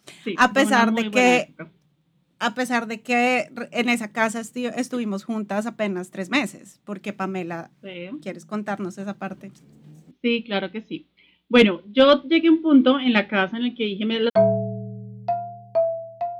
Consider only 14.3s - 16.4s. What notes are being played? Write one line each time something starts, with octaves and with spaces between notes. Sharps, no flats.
A#2 G3 E5
F5
E5
F5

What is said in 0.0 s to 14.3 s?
a pesar de que a pesar de que en esa casa estuvimos juntas apenas tres meses, porque Pamela, ¿quieres contarnos esa parte? Sí, claro que sí. Bueno, yo llegué a un punto en la casa en el que dije, me lo